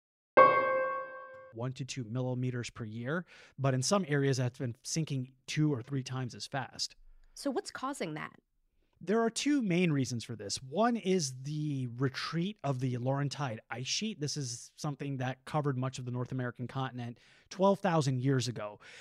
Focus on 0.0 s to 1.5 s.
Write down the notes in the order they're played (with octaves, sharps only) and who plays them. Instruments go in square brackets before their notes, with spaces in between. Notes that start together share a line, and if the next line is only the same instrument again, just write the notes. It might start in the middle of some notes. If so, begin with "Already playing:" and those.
[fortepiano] C5 C#6